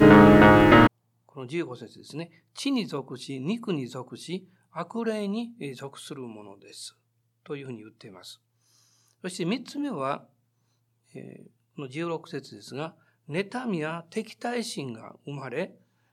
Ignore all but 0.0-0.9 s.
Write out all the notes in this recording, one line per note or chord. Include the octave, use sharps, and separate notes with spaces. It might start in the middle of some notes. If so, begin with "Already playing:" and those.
Already playing: A#2 D3 G#3 D#4
G#2
G#2
A#2